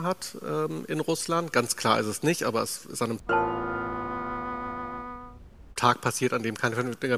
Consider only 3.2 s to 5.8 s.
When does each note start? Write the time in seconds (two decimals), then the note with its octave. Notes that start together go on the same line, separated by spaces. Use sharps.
3.29 A1 B3 F4 A#4 C#5 A5 F6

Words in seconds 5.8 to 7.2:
Tag passiert, an dem kein vernünftiger